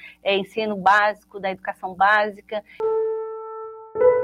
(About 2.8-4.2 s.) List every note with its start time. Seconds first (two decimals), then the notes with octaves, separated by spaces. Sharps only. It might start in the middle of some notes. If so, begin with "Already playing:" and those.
Already playing: A4
3.95 A4
4.01 B4